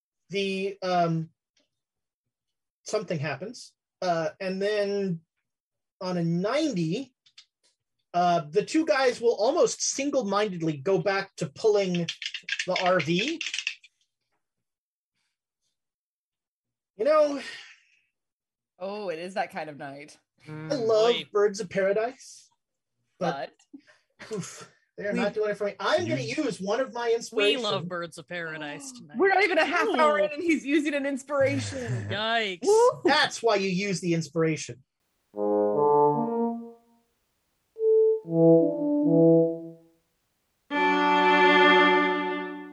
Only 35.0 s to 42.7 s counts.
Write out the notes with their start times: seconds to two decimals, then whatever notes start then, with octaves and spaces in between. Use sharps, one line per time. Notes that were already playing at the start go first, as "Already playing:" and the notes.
35.36 G#2
35.74 D3
36.16 A#3
37.79 A4
38.27 E3
38.61 D4
39.05 E3
40.72 F#3 D4